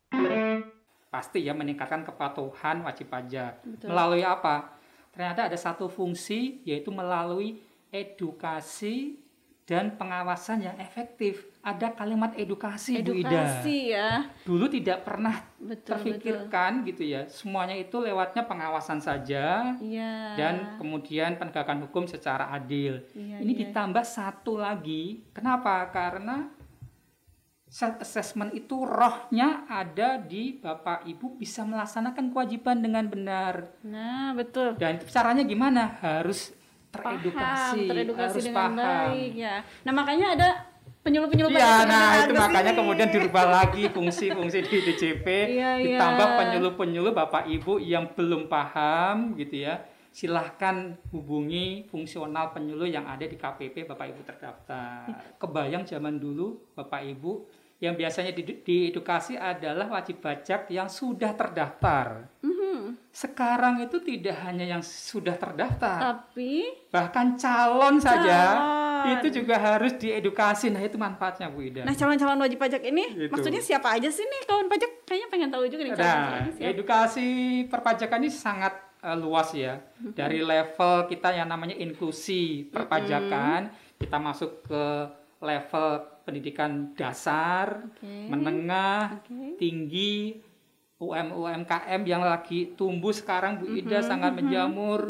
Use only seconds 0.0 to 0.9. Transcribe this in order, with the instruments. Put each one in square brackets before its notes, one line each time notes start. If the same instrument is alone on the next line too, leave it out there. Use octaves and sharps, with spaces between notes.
[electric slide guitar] C4
F#4
C#5
A3